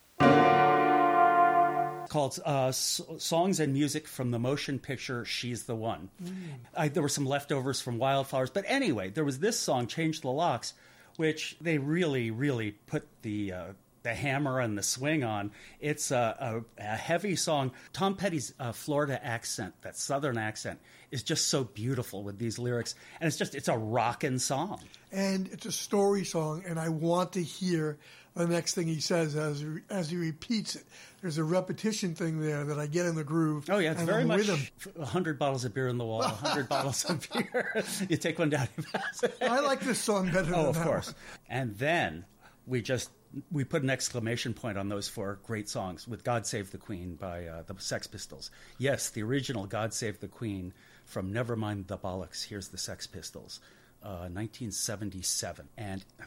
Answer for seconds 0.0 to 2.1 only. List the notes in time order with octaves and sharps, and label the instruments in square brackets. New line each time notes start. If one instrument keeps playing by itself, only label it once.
[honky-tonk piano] D3 F#3 A#3 [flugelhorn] F4